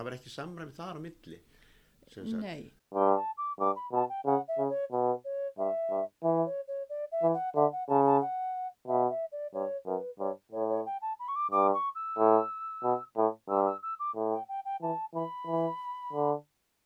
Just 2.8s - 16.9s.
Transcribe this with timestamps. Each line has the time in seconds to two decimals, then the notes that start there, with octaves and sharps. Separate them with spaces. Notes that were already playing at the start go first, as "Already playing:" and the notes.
2.94 G2 G5
3.16 A5
3.37 D6
3.59 G2 D6
3.75 B5
3.92 B2 A5
4.09 G5
4.26 C#3 F#5
4.48 E5
4.58 C#3
4.69 C#5
4.92 B2 B4
5.24 C#5
5.58 G2 E5
5.90 G2
6.23 E3 E5
6.45 C#5
6.68 C#5
6.89 D5
7.12 E5
7.23 E3
7.34 F#5
7.55 D3 E5
7.72 F#5
7.88 C#3 A5
8.05 A5
8.21 F#5
8.88 B2 E5
9.10 E5
9.32 D5
9.54 G2 C#5
9.86 F#2 B4
10.19 G2 C#5
10.52 A2 C#5
10.69 C#5
10.86 G5
11.01 A5
11.19 B5
11.28 C#6
11.36 D6
11.51 G2 D6
11.74 C#6
11.95 E6
12.18 A2
12.83 B2
13.17 A2
13.49 G2 E6
13.66 E6
13.83 E6
13.99 D6
14.15 A2
14.32 G5
14.48 G5
14.65 G5
14.81 E3 A5
15.14 E3 B5
15.47 E3
16.13 D3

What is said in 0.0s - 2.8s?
það var ekki samræmi þar á milli. Nei,